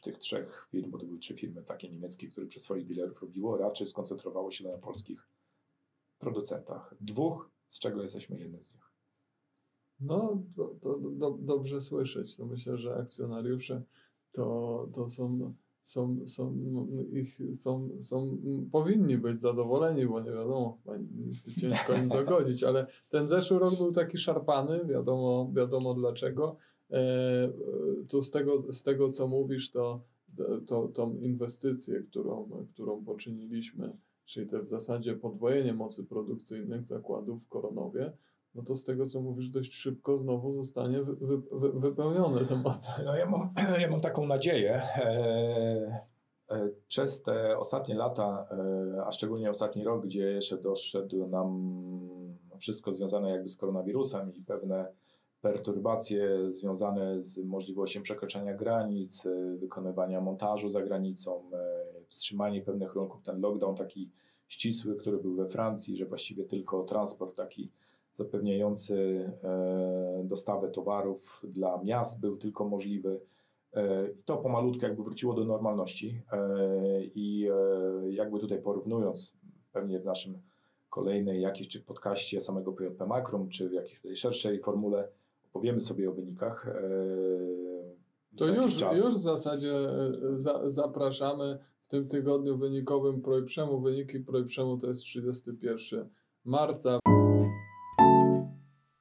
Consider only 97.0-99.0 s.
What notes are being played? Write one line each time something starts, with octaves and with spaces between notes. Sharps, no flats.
G#2 F3 G#3 D4 B5
C#3 F#3 A3 A5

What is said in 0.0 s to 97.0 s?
tych trzech firm, bo to były trzy firmy takie niemieckie, które przez swoich dealerów robiło, raczej skoncentrowało się na polskich producentach. Dwóch, z czego jesteśmy jednym z nich. No, to, to, do, dobrze słyszeć. To myślę, że akcjonariusze to, to są są, są, ich, są, są, powinni być zadowoleni, bo nie wiadomo, ciężko im dogodzić, ale ten zeszły rok był taki szarpany, wiadomo, wiadomo dlaczego. E, tu z tego, z tego co mówisz, to, to tą inwestycję, którą, którą poczyniliśmy, czyli te w zasadzie podwojenie mocy produkcyjnych zakładów w Koronowie, no to z tego, co mówisz, dość szybko znowu zostanie wy, wy, wy, wypełniony temat. No ja mam, ja mam taką nadzieję. E, e, przez te ostatnie lata, e, a szczególnie ostatni rok, gdzie jeszcze doszedł nam wszystko związane jakby z koronawirusem i pewne perturbacje związane z możliwością przekroczenia granic, wykonywania montażu za granicą, wstrzymanie pewnych rynków, ten lockdown taki ścisły, który był we Francji, że właściwie tylko transport taki zapewniający dostawę towarów dla miast był tylko możliwy. E, I to pomalutko jakby wróciło do normalności e, i e, jakby tutaj porównując pewnie w naszym kolejnej jakiejś, czy w podcaście samego PJP Makrum, czy w jakiejś tutaj szerszej formule opowiemy sobie o wynikach. To już, już w zasadzie za, zapraszamy tym tygodniu wynikowym Projprzemu. Wyniki Projprzemu to jest 31 marca,